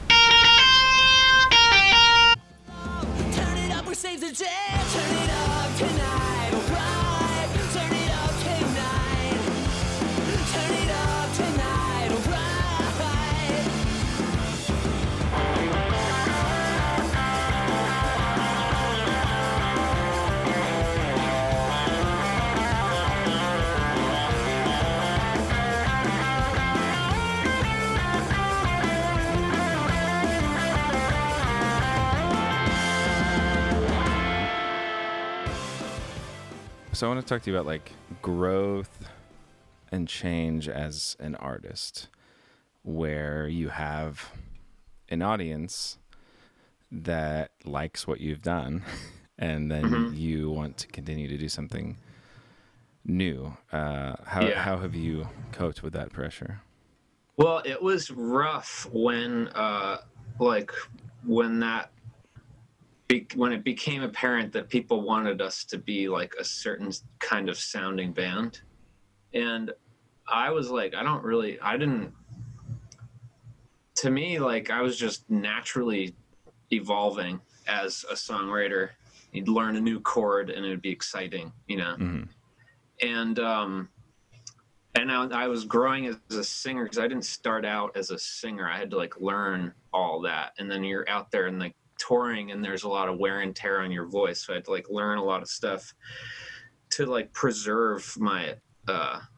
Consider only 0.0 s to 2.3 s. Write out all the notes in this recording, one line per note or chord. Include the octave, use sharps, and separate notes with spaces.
A#4
A#4
A#4
C5
A#4
G4
A#4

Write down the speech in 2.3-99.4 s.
So I want to talk to you about like growth and change as an artist, where you have an audience that likes what you've done, and then you want to continue to do something new. Uh, how Yeah. how have you coped with that pressure? Well, it was rough when, uh, like, when that, be- when it became apparent that people wanted us to be like a certain kind of sounding band, and I was like, I don't really, I didn't. To me, like, I was just naturally evolving as a songwriter. You'd learn a new chord, and it would be exciting, you know. Mhm. And um, and I, I was growing as a singer because I didn't start out as a singer. I had to like learn all that, and then you're out there and like touring, and there's a lot of wear and tear on your voice. So I had to like learn a lot of stuff to like preserve my uh,